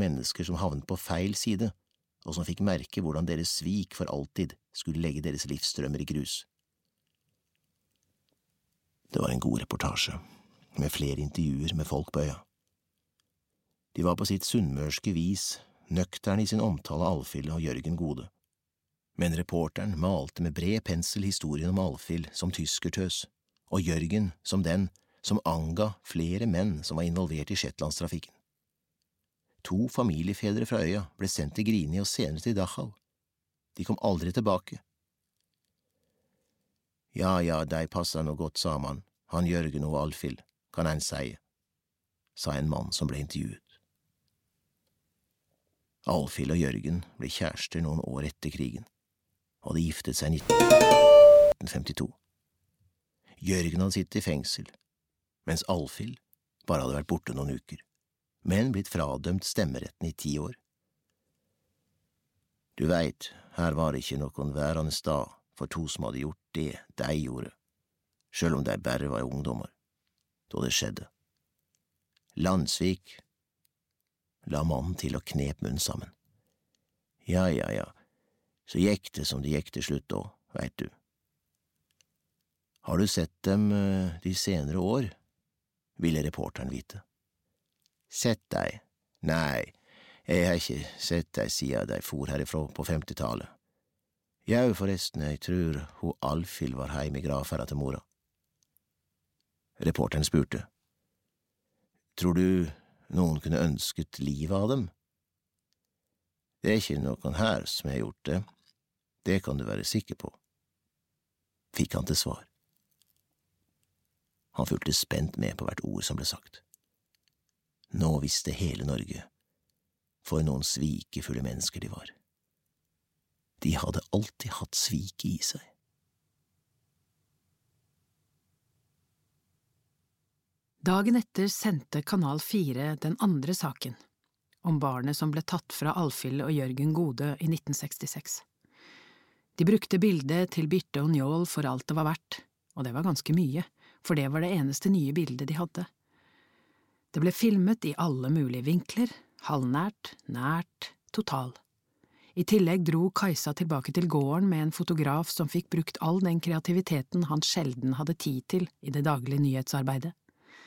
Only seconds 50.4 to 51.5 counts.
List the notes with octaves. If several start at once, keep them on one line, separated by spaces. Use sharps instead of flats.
A#4
F4
D#5
A4
D5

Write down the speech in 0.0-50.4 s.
mennesker som havnet på feil side, og som fikk merke hvordan deres svik for alltid skulle legge deres livsstrømmer i grus. Det var en god reportasje, med flere intervjuer med folk på øya. De var på sitt sunnmørske vis nøkterne i sin omtale av Alfhild og Jørgen Gode, men reporteren malte med bred pensel historien om Alfhild som tyskertøs, og Jørgen som den som anga flere menn som var involvert i shetlandstrafikken. To familiefedre fra øya ble sendt til Grini og senere til Dachau. De kom aldri tilbake. Ja, ja, dei passer nå godt sammen, han Jørgen og Alfhild, kan en seie, sa en mann som ble intervjuet. Alfhild og Jørgen ble kjærester noen år etter krigen, og de giftet seg i